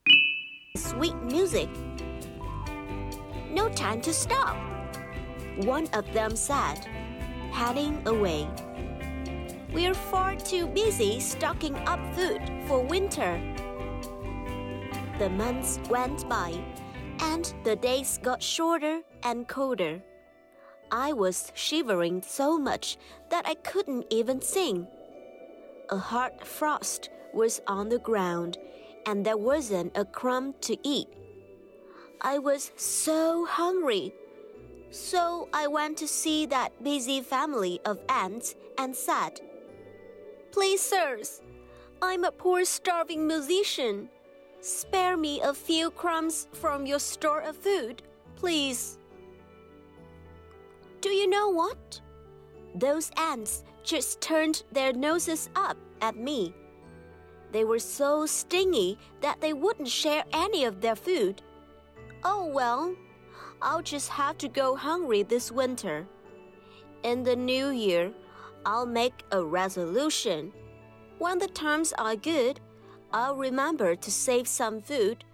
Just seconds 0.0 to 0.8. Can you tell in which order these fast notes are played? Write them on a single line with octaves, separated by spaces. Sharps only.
D#7 F#7 E7